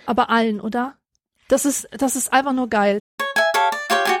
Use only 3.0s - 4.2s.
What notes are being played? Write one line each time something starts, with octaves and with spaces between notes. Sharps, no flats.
C#5
E5 G#5
G4 A4 C#5 F5
D5
F4 G4 C#5 G5
F#4 G4 G#5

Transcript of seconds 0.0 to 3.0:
Aber allen, oder? Das ist, das ist einfach nur geil.